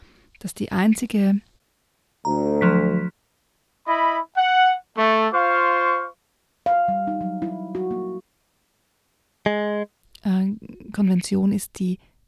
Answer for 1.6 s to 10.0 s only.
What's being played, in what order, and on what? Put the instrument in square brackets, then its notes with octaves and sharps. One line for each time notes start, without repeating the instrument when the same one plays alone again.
[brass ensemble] D2 [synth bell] A#5
[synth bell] F3 F#3 B6
[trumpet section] E4 D#5 B5
F#5
A3
F4 C5 F5 C#6
[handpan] F5
G3
D#4
F#3
E4
F#4
A#3
[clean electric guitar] G#3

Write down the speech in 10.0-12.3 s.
äh, Konvention ist, die